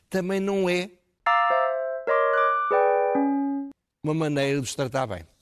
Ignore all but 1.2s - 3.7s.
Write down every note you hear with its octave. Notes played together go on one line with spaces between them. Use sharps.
F5 A#5 D6 E6 A6 C7
C5 E5
A#4 C#5 D#5 C6 D6
D6 F#6
G#4 B4 D5 G5
C#4